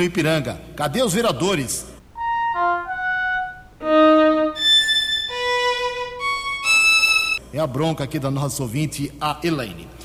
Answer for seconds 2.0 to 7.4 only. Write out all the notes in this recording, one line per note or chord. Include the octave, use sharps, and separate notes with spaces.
A#5
F4
F#5
D#4
A6
B4
C#6
E6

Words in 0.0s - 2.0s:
Ipiranga. Cadê os vereadores?